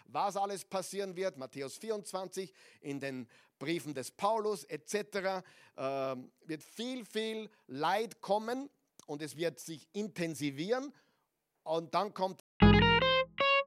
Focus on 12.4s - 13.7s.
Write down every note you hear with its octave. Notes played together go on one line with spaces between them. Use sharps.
A#1 G#2 E3 G#3 G#4
G#4
A#4
C5
C#5